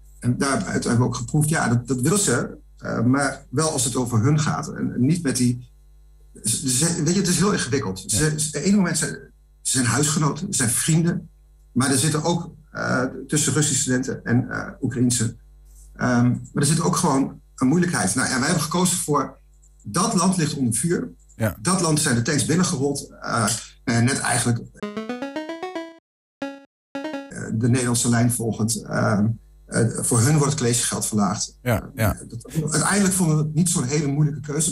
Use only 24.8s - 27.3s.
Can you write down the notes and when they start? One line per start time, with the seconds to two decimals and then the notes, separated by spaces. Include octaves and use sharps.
24.83 G#3
24.97 A3
25.09 B3
25.22 C#4
25.36 D#4
25.49 E4
25.63 F#4
25.75 E4
26.42 C#4
26.95 C#4
27.04 D#4
27.13 C#4